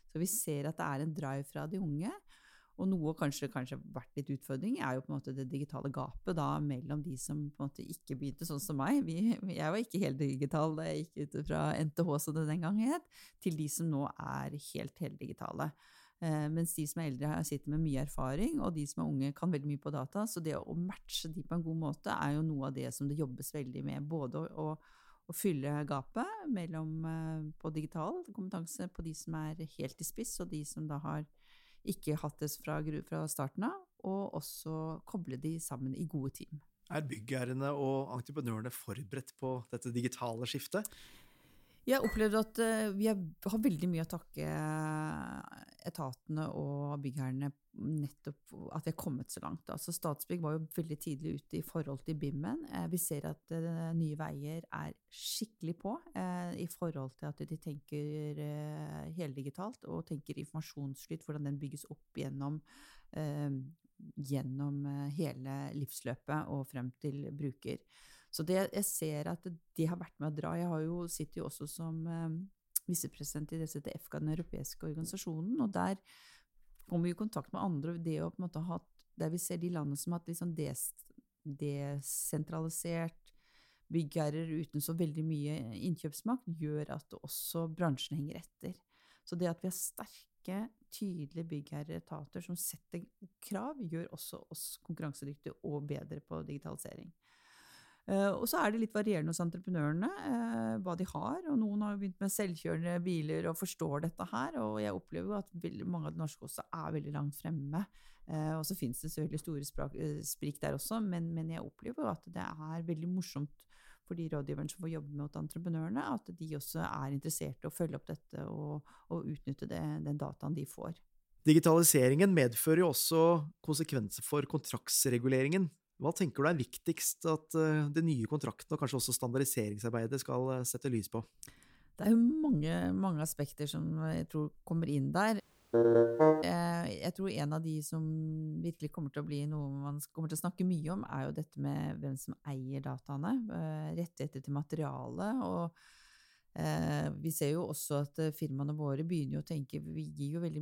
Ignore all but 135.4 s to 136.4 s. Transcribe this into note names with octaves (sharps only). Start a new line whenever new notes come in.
A#2
A#2
A#2
D#3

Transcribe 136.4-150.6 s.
Eh, jeg tror en av de som virkelig kommer til å bli noe man kommer til å snakke mye om, er jo dette med hvem som eier dataene. Rettigheter til materialet og Eh, vi ser jo også at eh, firmaene våre begynner å tenke Vi gir jo veldig